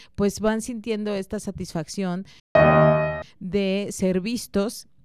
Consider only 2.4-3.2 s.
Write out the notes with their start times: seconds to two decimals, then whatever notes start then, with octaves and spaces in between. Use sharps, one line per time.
2.55 D#2 D#5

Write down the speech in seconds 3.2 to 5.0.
de ser vistos